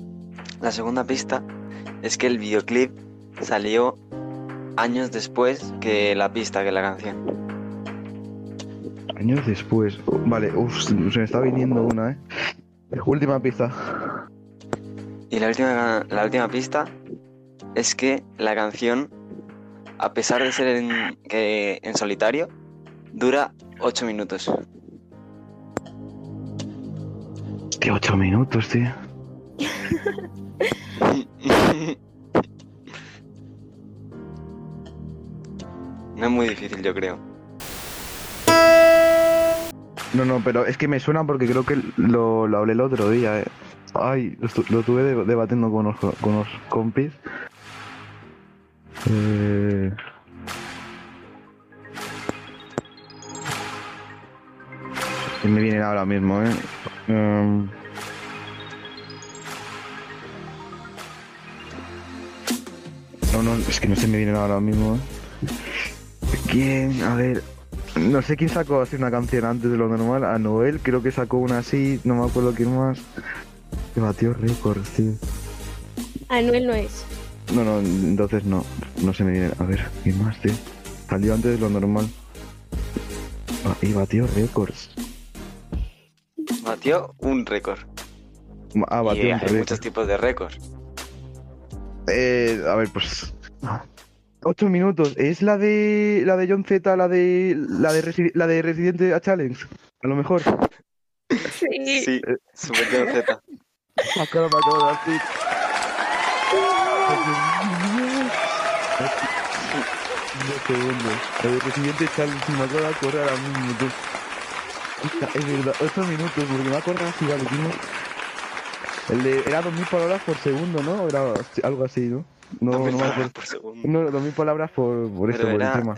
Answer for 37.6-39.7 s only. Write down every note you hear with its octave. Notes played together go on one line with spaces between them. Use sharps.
E4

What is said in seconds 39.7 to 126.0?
No, no, pero es que me suena porque creo que lo, lo hablé el otro día, eh. Ay, lo, de- debatiendo con los, con los compis. Eh... Que me vienen ahora mismo, eh. Em, No, no, es que no se me vienen ahora mismo, eh. ¿Quién? A ver. No sé quién sacó así una canción antes de lo normal. A Noel creo que sacó una así. No me acuerdo quién más. Que batió récords, tío. Anuel no es. No, no, entonces no. No se me viene. A ver, ¿quién más, tío? Salió antes de lo normal. Ah, y batió récords. Batió un récord. Ah, batió y un hay récord. muchos tipos de récords. Eh, a ver, pues. Ocho minutos. ¿Es la de la de John Z, la de la de, Resi- la de Residente a Challenge? A lo mejor. Sí. Sí, Super John Z. Me acabo, me acabo de decir. Dos segundos. La de Residente Challenge, me acabo de acordar ahora mismo, tú. Es verdad, ocho minutos, porque me acuerdo así, vale, tío. El de, era 2000 palabras por segundo, ¿no? Era algo así, ¿no? No, no me acuerdo. por segundo. No, 2000 palabras por, por Pero por el era tema.